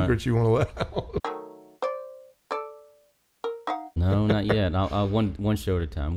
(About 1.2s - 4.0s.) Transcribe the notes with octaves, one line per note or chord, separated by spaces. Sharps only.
D#3 F#3 A3
C5 D5
A4 D5
A#4
D#4 F5 F#5